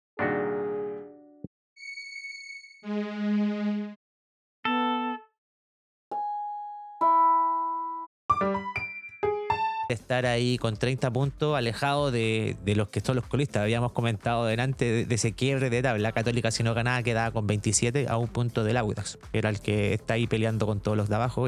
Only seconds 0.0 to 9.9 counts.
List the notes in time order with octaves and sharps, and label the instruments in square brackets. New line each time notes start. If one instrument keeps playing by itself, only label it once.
[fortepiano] C2 A#2 D#3 [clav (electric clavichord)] D4 F#4 [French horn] G#4
[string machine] C#7
G#3
[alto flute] B3 [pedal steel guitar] A4
[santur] G#5
E4
[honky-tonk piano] D6
G3
B5
D7
G#4
A5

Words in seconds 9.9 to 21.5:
estar ahí con 30 puntos alejado de, los que son los colistas. Habíamos comentado delante de, ese quiebre de tabla. Católica si no ganaba quedaba con 27 a un punto del Audax, que era el que está ahí peleando con todos los de abajo